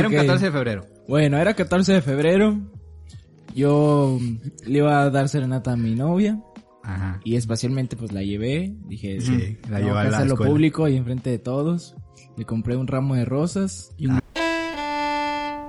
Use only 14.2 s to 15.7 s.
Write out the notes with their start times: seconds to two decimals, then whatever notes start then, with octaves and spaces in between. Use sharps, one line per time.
14.36 E4
14.75 D4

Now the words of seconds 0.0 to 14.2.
Era un Ok. 14 de febrero. Bueno, era 14 de febrero. Yo le iba a dar serenata a mi novia. Ajá. Y espacialmente pues la llevé. Dije, Sí, la llevó a la escuela. público y enfrente de todos. Le compré un ramo de rosas Y un Ajá.